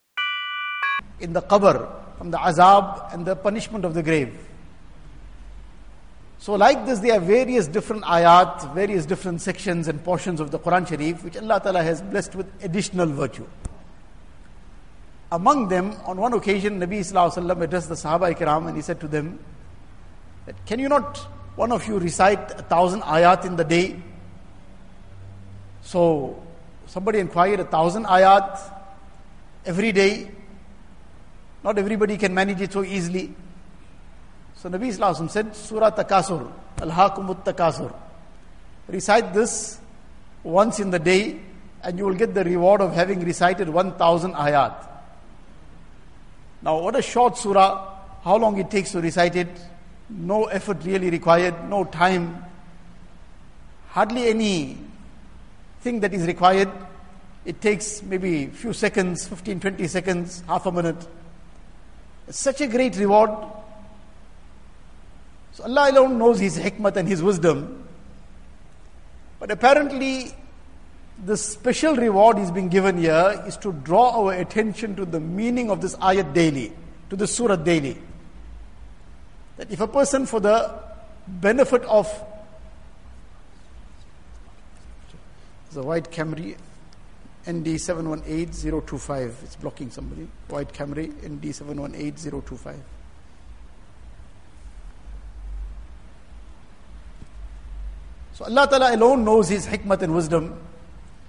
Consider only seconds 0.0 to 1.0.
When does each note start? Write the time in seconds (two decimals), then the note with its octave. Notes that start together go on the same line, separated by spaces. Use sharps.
0.17 D6 F#6 B6 D7 F#7
0.83 C#6 G#6 D7